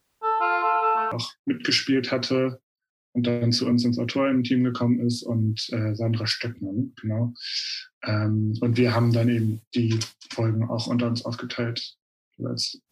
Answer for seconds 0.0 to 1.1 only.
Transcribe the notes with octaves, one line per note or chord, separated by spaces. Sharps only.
A4
F4
A4
A4
A3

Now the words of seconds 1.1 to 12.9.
auch mitgespielt hatte und dann zu uns ins Autorinnen-Team gekommen ist und äh, Sandra Stöckmann, genau. Ähm, und wir haben dann eben die Folgen auch unter uns aufgeteilt. Jeweils.